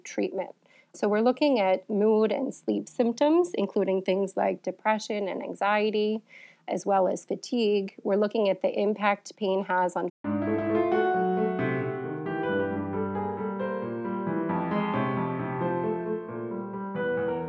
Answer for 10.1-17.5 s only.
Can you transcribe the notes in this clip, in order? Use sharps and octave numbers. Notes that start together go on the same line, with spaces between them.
G#2 D4
E4
A3
E4
A3
F4
A3 F#4
F#3
A3
C3
C3
D#3
E3 G4
B4
G2
G4
G2
G4
G3 A4
A#3 G#4
G3 A4
A#3 C5
A#2
G3
E3
F2
G#3
C3 C#5
F2
C3
F3 C5
A3
A3
A#2
G3
G3
E2 B4
E2
A#4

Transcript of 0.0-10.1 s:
treatment. So, we're looking at mood and sleep symptoms, including things like depression and anxiety as well as fatigue. We're looking at the impact pain has on